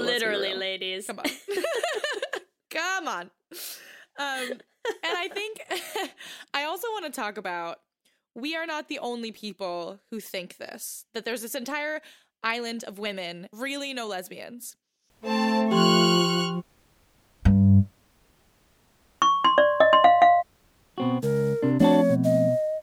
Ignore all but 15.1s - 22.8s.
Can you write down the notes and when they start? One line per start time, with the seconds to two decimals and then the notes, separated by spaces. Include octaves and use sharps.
15.23 A3 C4 A5
15.71 F3 G4 G5 C6 C#6 F6 F#6
17.45 G2
19.22 C#6
19.44 C6
19.58 D5
19.80 D#5
19.93 C6
20.04 F5
20.22 F5
20.98 B2 C4 F#4
21.23 C#2 A#4
21.63 C3 D4
21.80 F3 A3 C4 D4 F#4 C#5 A5
22.10 B2
22.24 D#5